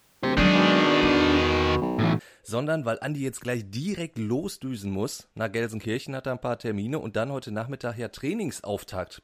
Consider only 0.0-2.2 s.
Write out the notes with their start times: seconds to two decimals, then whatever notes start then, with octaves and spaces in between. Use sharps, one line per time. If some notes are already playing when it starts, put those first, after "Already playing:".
0.23 D1 G4 C5
0.37 D#3 F#3 G#3 D4 G#4
0.55 B2
1.03 E2
1.81 B1
1.99 A2 E3